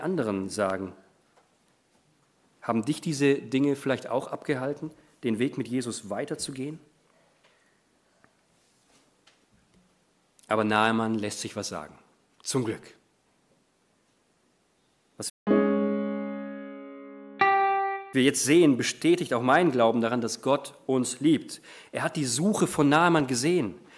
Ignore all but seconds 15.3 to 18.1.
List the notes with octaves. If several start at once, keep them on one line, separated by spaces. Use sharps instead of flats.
G#3 C#4
G4